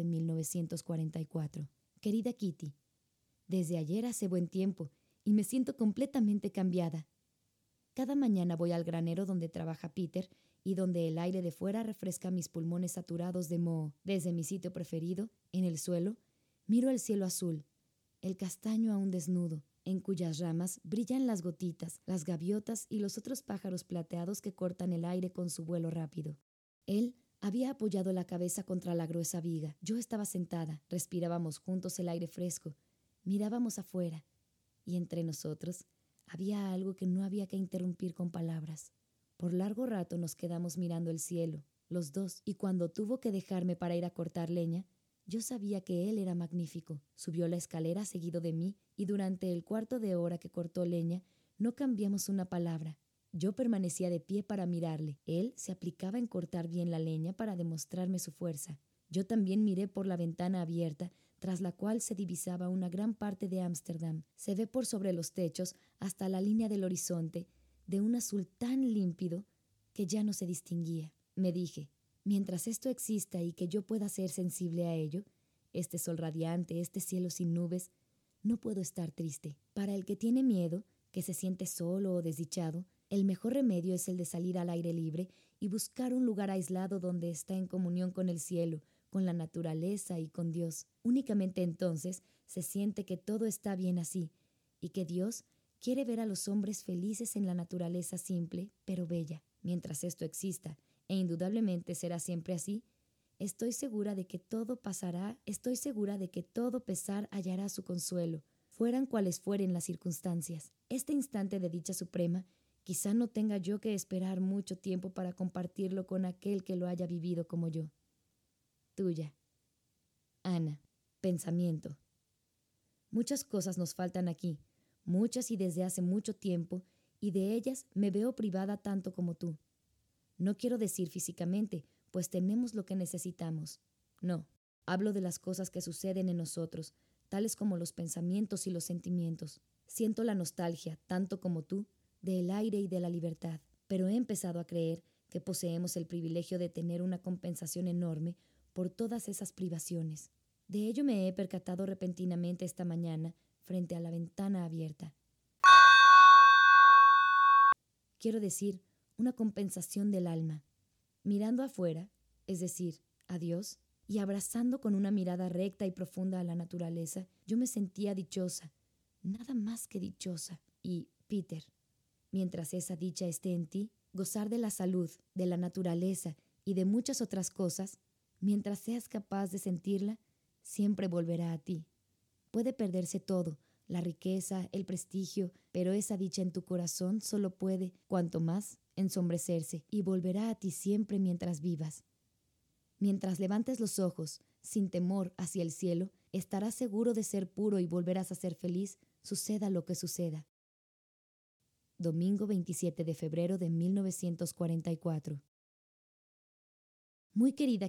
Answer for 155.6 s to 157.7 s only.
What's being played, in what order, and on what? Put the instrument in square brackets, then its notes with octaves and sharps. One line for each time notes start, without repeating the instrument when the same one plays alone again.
[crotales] C#6 F#6 G6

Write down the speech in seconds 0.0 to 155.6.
1944. Querida Kitty, desde ayer hace buen tiempo y me siento completamente cambiada. Cada mañana voy al granero donde trabaja Peter y donde el aire de fuera refresca mis pulmones saturados de moho. Desde mi sitio preferido, en el suelo, miro el cielo azul, el castaño aún desnudo, en cuyas ramas brillan las gotitas, las gaviotas y los otros pájaros plateados que cortan el aire con su vuelo rápido. Él había apoyado la cabeza contra la gruesa viga. Yo estaba sentada, respirábamos juntos el aire fresco, mirábamos afuera, y entre nosotros había algo que no había que interrumpir con palabras. Por largo rato nos quedamos mirando el cielo, los dos, y cuando tuvo que dejarme para ir a cortar leña, yo sabía que él era magnífico. Subió la escalera seguido de mí, y durante el cuarto de hora que cortó leña, no cambiamos una palabra. Yo permanecía de pie para mirarle. Él se aplicaba en cortar bien la leña para demostrarme su fuerza. Yo también miré por la ventana abierta, tras la cual se divisaba una gran parte de Ámsterdam. Se ve por sobre los techos hasta la línea del horizonte, de un azul tan límpido que ya no se distinguía. Me dije, mientras esto exista y que yo pueda ser sensible a ello, este sol radiante, este cielo sin nubes, no puedo estar triste. Para el que tiene miedo, que se siente solo o desdichado, el mejor remedio es el de salir al aire libre y buscar un lugar aislado donde está en comunión con el cielo, con la naturaleza y con Dios. Únicamente entonces se siente que todo está bien así y que Dios quiere ver a los hombres felices en la naturaleza simple, pero bella. Mientras esto exista, e indudablemente será siempre así, estoy segura de que todo pasará, estoy segura de que todo pesar hallará su consuelo, fueran cuales fueren las circunstancias. Este instante de dicha suprema quizá no tenga yo que esperar mucho tiempo para compartirlo con aquel que lo haya vivido como yo. Tuya. Ana. Pensamiento. Muchas cosas nos faltan aquí, muchas y desde hace mucho tiempo, y de ellas me veo privada tanto como tú. No quiero decir físicamente, pues tenemos lo que necesitamos. No, hablo de las cosas que suceden en nosotros, tales como los pensamientos y los sentimientos. Siento la nostalgia, tanto como tú, del aire y de la libertad, pero he empezado a creer que poseemos el privilegio de tener una compensación enorme por todas esas privaciones. De ello me he percatado repentinamente esta mañana frente a la ventana abierta.